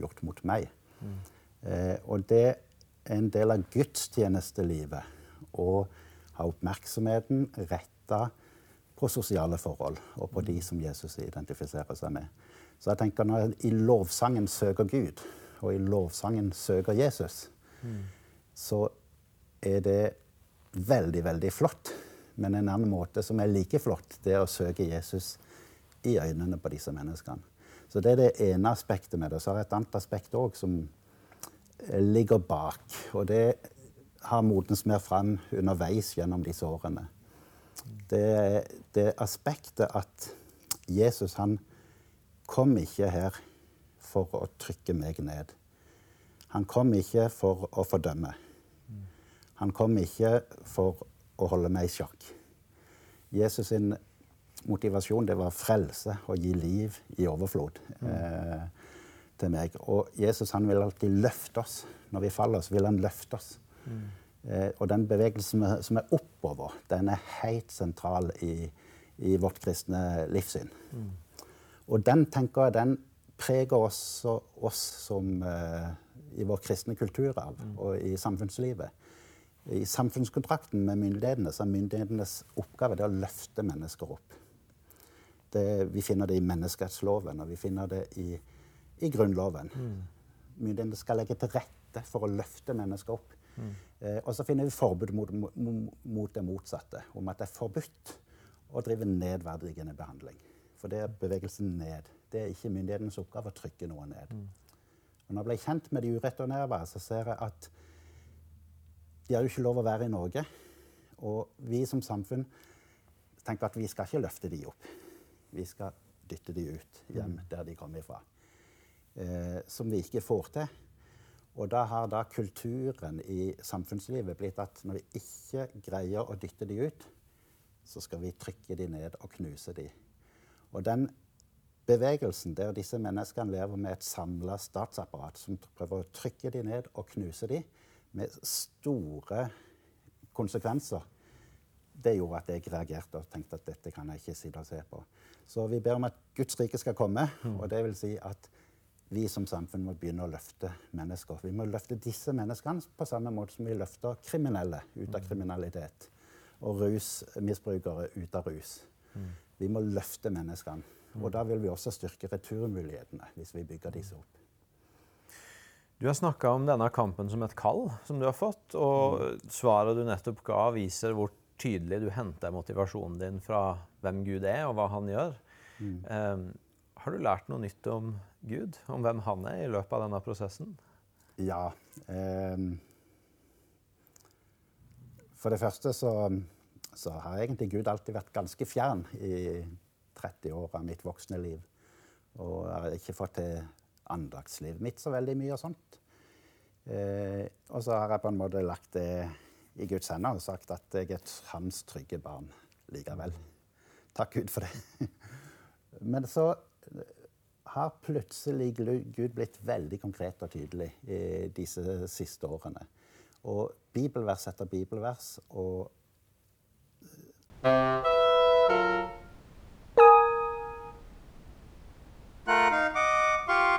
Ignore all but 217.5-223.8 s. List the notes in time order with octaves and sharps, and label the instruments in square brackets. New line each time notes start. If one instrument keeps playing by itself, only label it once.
[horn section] C3
B4 E5
F#3 F4 A4 A#4
[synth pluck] A#4 G#5 D#6
[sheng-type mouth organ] A3 F4 A#4 F#5 F#6
D#4 F5
D#5 F#5 D6
F4 G4 F5 C6 C#6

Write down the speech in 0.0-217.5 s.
gjort mot meg. Mm. Eh, og det er en del av gudstjenestelivet å ha oppmerksomheten retta på sosiale forhold og på de som Jesus identifiserer seg med. Så jeg tenker når jeg i lovsangen søker Gud, og i lovsangen søker Jesus, mm. så er det veldig, veldig flott. Men en annen måte som er like flott, det er å søke Jesus i øynene på disse menneskene. Så det er det ene aspektet med det. Så har jeg et annet aspekt òg som ligger bak. Og det har modnes mer fram underveis gjennom disse årene det, det aspektet at Jesus han kom ikke her for å trykke meg ned. Han kom ikke for å fordømme. Han kom ikke for å holde meg i sjakk. Jesus sin motivasjon det var frelse og gi liv i overflod eh, til meg. Og Jesus han vil alltid løfte oss. Når vi faller, så vil han løfte oss. Mm. Eh, og den bevegelsen som er oppover, den er helt sentral i, i vårt kristne livssyn. Mm. Og den tenker jeg, den preger også oss som uh, i vår kristne kulturarv mm. og i samfunnslivet. I samfunnskontrakten med myndighetene så er myndighetenes oppgave det å løfte mennesker opp. Det, vi finner det i menneskerettsloven, og vi finner det i, i Grunnloven. Mm. Myndighetene skal legge til rette for å løfte mennesker opp. Mm. Eh, og så finner vi forbud mot, mot, det motsatte, om at det er forbudt å drive nedverdigende behandling. For det er bevegelsen ned. Det er ikke myndighetenes oppgave å trykke noe ned. Mm. Og når jeg ble kjent med de ureturnerbare, så ser jeg at de har jo ikke lov å være i Norge. Og vi som samfunn tenker at vi skal ikke løfte de opp. Vi skal dytte de ut hjem mm. der de kommer ifra. Eh, som vi ikke får til. Og da har da kulturen i samfunnslivet blitt at når vi ikke greier å dytte de ut, så skal vi trykke de ned og knuse de. Og den bevegelsen der disse menneskene lever med et samla statsapparat som prøver å trykke de ned og knuse de, med store konsekvenser, det gjorde at jeg reagerte og tenkte at dette kan jeg ikke sitte og se på. Så vi ber om at Guds rike skal komme, mm. og det vil si at vi som samfunn må begynne å løfte mennesker. Vi må løfte disse menneskene på samme måte som vi løfter kriminelle ut av mm. kriminalitet. Og rusmisbrukere ut av rus. Mm. Vi må løfte menneskene. Og da vil vi også styrke returmulighetene hvis vi bygger disse opp. Du har snakka om denne kampen som et kall som du har fått, og mm. svaret du nettopp ga, viser hvor tydelig du henter motivasjonen din fra hvem Gud er, og hva han gjør. Eh, har du lært noe nytt om Gud, om hvem han er, i løpet av denne prosessen? Ja. Eh, for det første så, så, har egentlig Gud alltid vært ganske fjern i 30 år av mitt voksne liv. Og jeg har ikke fått til andagslivet mitt så veldig mye og sånt. Eh, og så har jeg på en måte lagt det i Guds hender og sagt at jeg er hans trygge barn likevel. Takk Gud for det. Men så har plutselig Gud blitt veldig konkret og tydelig i disse siste årene. Og bibelvers etter bibelvers og